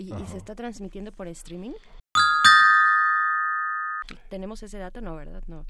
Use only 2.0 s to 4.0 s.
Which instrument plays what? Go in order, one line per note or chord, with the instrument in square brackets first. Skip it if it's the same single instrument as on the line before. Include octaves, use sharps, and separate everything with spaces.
[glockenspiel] D#6 F6 G#6
D#6 G6 A6 A#6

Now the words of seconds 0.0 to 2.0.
¿Y, se está transmitiendo por streaming?